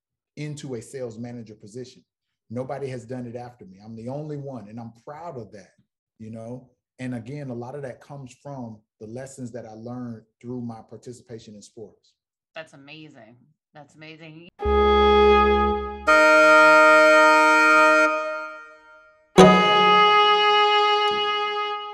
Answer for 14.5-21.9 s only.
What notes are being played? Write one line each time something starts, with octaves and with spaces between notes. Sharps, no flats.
C#2 G#4
D#4 A#4 D#5
F#3 G#4 B4 D#5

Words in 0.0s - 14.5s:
into a sales manager position. Nobody has done it after me. I'm the only one, and I'm proud of that, you know. And again, a lot of that comes from the lessons that I learned through my participation in sports. That's amazing. That's amazing.